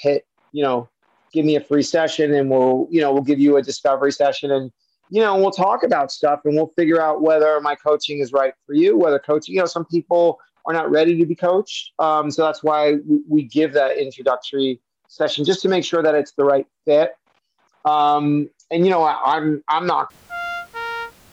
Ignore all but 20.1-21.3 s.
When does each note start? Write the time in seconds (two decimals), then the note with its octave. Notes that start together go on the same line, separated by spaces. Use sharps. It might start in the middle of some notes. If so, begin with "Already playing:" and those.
20.31 F5
20.75 A#4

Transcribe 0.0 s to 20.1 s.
hit, you know, give me a free session, and we'll, you know, we'll give you a discovery session, and you know, we'll talk about stuff, and we'll figure out whether my coaching is right for you. Whether coaching, you know, some people are not ready to be coached, um, so that's why we, we give that introductory session just to make sure that it's the right fit. Um, and you know, I, I'm I'm not